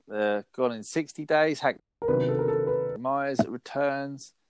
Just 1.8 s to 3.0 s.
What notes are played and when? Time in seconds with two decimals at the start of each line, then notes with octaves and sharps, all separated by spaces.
2.02 A#4
2.08 C3 D#3 F#3 B3 D4 B4
2.28 A4
2.39 A#4
2.48 A4
2.67 B4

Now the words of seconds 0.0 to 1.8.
uh, gone in 60 days, Hack